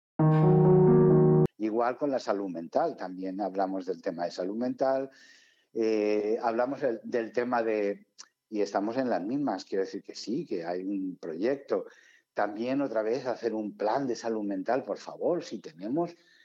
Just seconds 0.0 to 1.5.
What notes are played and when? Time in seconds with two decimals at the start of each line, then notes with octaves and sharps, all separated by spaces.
0.19 D#3
0.43 F#3
0.65 F#3
0.87 A#3
1.10 D#3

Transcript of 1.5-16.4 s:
Igual con la salud mental, también hablamos del tema de salud mental, eh, hablamos del, tema de, y estamos en las mismas, quiero decir que sí, que hay un proyecto. También otra vez hacer un plan de salud mental, por favor, si tenemos